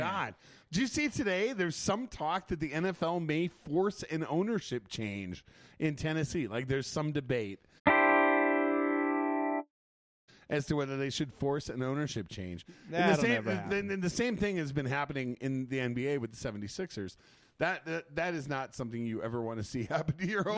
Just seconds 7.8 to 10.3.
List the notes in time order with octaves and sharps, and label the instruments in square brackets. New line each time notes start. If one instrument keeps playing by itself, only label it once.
[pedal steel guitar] D4 E4 G4 C5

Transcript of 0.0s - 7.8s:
God! Did you see today? There's some talk that the NFL may force an ownership change in Tennessee. Like there's some debate